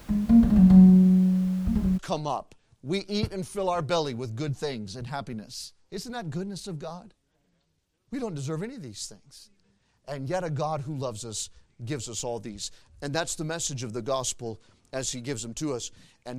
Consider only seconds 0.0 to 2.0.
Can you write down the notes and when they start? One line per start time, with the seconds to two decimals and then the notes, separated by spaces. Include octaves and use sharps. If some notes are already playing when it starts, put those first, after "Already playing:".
0.09 G#3
0.29 A#3
0.43 A#3
0.50 G#3
0.56 F#3
0.70 F#3
1.67 A#3
1.75 G#3
1.84 F#3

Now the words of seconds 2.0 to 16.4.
come up. We eat and fill our belly with good things and happiness. Isn't that goodness of God? We don't deserve any of these things. And yet, a God who loves us gives us all these. And that's the message of the gospel as he gives them to us. And